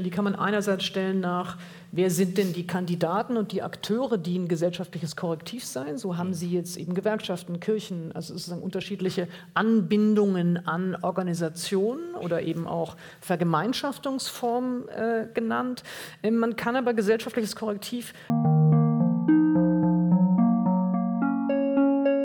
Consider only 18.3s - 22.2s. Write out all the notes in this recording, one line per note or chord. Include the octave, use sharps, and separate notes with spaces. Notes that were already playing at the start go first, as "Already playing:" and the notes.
Already playing: D#3 A#3
D#3
A#3
F3
D#4
F3
F3
F#3
A#3
F#3
A#3
C#4
C#5
C#4
C#5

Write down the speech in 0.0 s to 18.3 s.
Die kann man einerseits stellen nach Wer sind denn die Kandidaten und die Akteure, die ein gesellschaftliches Korrektiv sein? So haben Sie jetzt eben Gewerkschaften, Kirchen, also sozusagen unterschiedliche Anbindungen an Organisationen oder eben auch Vergemeinschaftungsformen äh, genannt. Ähm, man kann aber gesellschaftliches Korrektiv